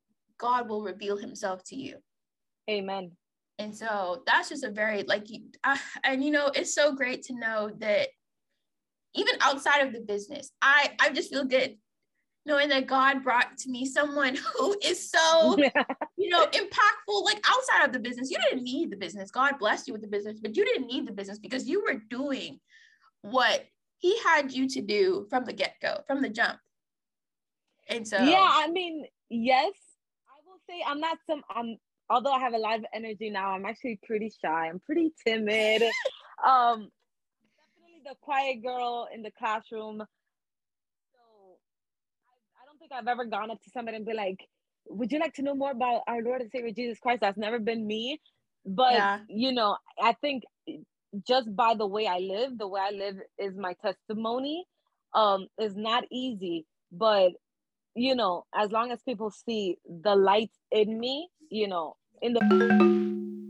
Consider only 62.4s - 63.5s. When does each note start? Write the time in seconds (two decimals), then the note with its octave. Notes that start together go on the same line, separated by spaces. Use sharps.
62.41 G#3
62.51 F#4
62.60 A#4
62.70 G#3
62.80 F4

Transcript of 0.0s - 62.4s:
God will reveal himself to you. Amen. And so that's just a very like, uh, and you know, it's so great to know that even outside of the business, I I just feel good knowing that God brought to me someone who is so, you know, impactful, like outside of the business. You didn't need the business. God blessed you with the business, but you didn't need the business because you were doing what He had you to do from the get go, from the jump. And so, yeah, I mean, yes, I will say I'm not some, I'm, although I have a lot of energy now, I'm actually pretty shy. I'm pretty timid. um, definitely the quiet girl in the classroom think I've ever gone up to somebody and be like, would you like to know more about our Lord and Savior Jesus Christ? That's never been me. But, yeah. you know, I think just by the way I live, the way I live is my testimony. Um, is not easy, but you know, as long as people see the light in me, you know, in the